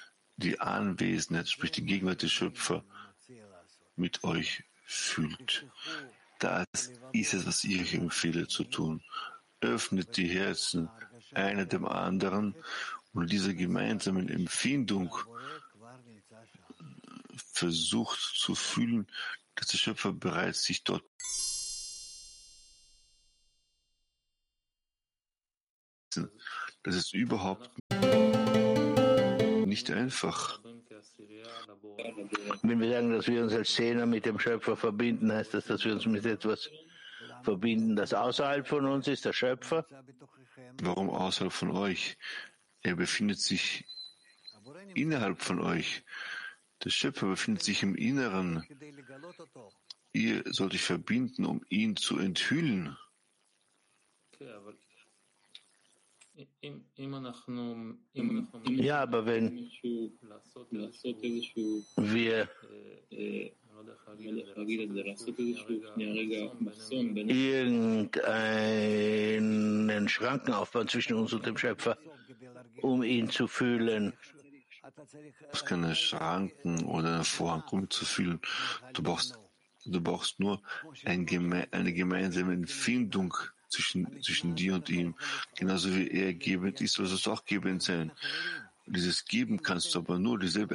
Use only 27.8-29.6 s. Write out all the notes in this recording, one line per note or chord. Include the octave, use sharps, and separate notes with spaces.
G3
C4
A3
C4
C4
A3
D4
C4
G3
A3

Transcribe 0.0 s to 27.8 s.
die Anwesenheit, sprich die Gegenwart des Schöpfer, mit euch fühlt. Das ist es, was ich euch empfehle zu tun. Öffnet die Herzen einer dem anderen und diese gemeinsamen Empfindung versucht zu fühlen, dass der Schöpfer bereits sich dort Das ist überhaupt